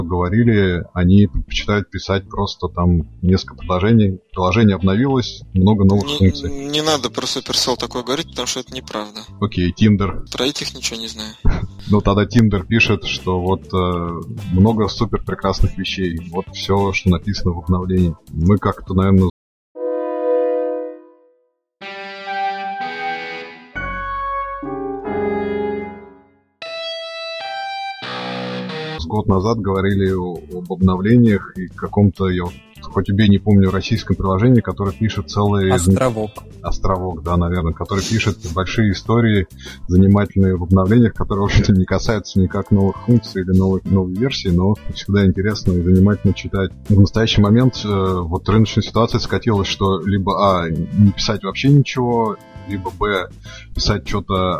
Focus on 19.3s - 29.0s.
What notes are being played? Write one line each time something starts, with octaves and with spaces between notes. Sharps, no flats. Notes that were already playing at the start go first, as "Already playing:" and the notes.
D#4 F4 B4
G3
G5
B3 G#4
F#1 C#5 F#6 C#7
C#3 G4
C#2 F#2 G3 G#4
E5
G5
B1
D#3